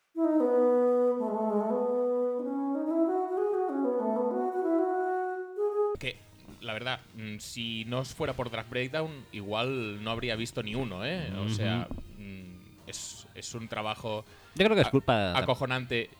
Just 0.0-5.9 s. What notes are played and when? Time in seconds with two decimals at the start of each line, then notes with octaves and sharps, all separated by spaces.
0.16 E4
0.24 D#4
0.40 B3
1.19 A3
1.28 G#3
1.34 A3
1.50 G#3
1.61 A3
1.70 B3
2.39 D#4
2.44 C#4
2.75 D#4
2.86 D#4
2.91 E4
3.07 F#4
3.29 F#4
3.37 G#4
3.54 F#4
3.69 C#4
3.84 B3
4.00 A3
4.16 B3
4.31 F#4
4.53 F#4
4.63 E4
4.79 F#4
5.57 G#4
5.73 G#4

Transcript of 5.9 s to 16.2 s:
Que la verdad, mm, si no fuera por Draft Breakdown, igual no habría visto ni uno, ¿eh? O sea, mm, es, es un trabajo Yo creo que es culpa. acojonante